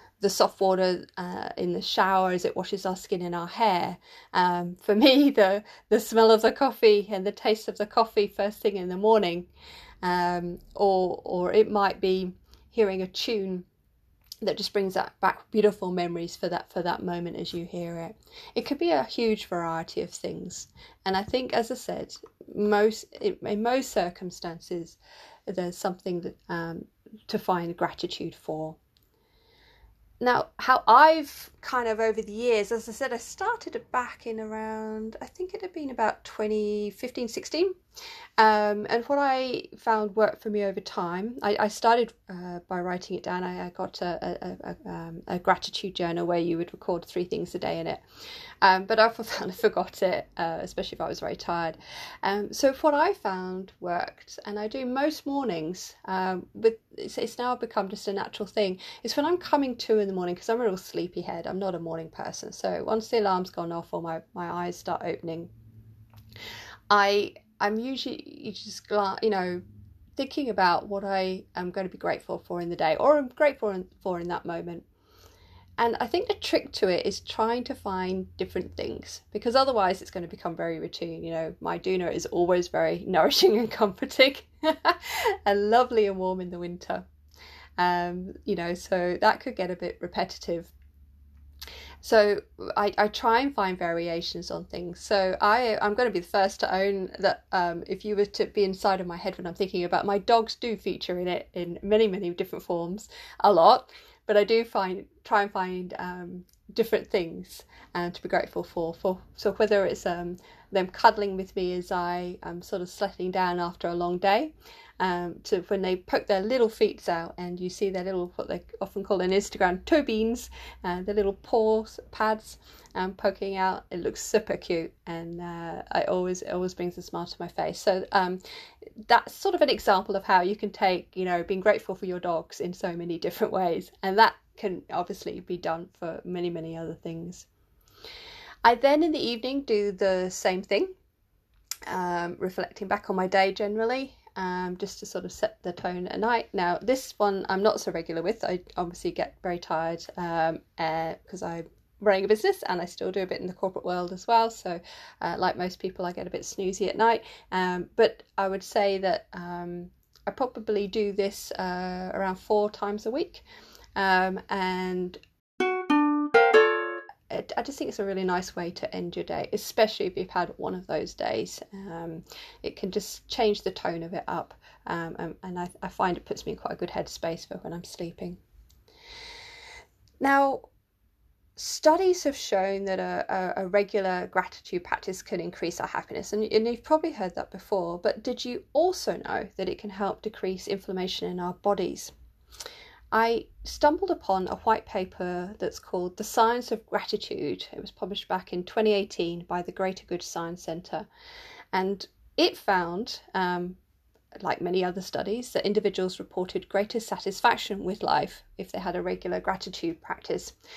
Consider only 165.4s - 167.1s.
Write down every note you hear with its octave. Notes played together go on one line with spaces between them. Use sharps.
F#4
D4
A#4 C5 F5 G5
F4 A4 C#5 D5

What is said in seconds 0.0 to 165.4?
the soft water uh, in the shower as it washes our skin and our hair. Um, for me, the the smell of the coffee and the taste of the coffee first thing in the morning, um, or or it might be hearing a tune that just brings that back beautiful memories for that for that moment as you hear it. It could be a huge variety of things. And i think as i said most in most circumstances there's something that um, to find gratitude for. Now how i've kind of over the years as i said i started back in around i think it had been about 2015 16 um, and what I found worked for me over time, I, I started uh, by writing it down. I, I got a, a, a, um, a, gratitude journal where you would record three things a day in it. Um, but I often found forgot it, uh, especially if I was very tired. Um, so what I found worked, and I do most mornings, um, with it's, it's now become just a natural thing, is when I'm coming to in the morning, because I'm a real sleepy head, I'm not a morning person. So once the alarm's gone off or my, my eyes start opening, I I'm usually just you know thinking about what I am going to be grateful for in the day or I'm grateful for in that moment. And I think the trick to it is trying to find different things because otherwise it's going to become very routine. You know, my doona is always very nourishing and comforting and lovely and warm in the winter. Um, you know, so that could get a bit repetitive. So I, I try and find variations on things. So I I'm going to be the first to own that um, if you were to be inside of my head when I'm thinking about my dogs do feature in it in many many different forms a lot, but I do find try and find um, different things and uh, to be grateful for. For so whether it's um, them cuddling with me as I am sort of settling down after a long day, um, to when they poke their little feet out and you see their little what they often call in Instagram toe beans, uh, the little paws pads um, poking out. It looks super cute and uh, I always it always brings a smile to my face. So um, that's sort of an example of how you can take you know being grateful for your dogs in so many different ways, and that can obviously be done for many many other things. I then in the evening do the same thing, um, reflecting back on my day generally um, just to sort of set the tone at night. Now, this one I'm not so regular with. I obviously get very tired because um, uh, I'm running a business and I still do a bit in the corporate world as well. So, uh, like most people, I get a bit snoozy at night. Um, but I would say that um, I probably do this uh, around four times a week. Um, and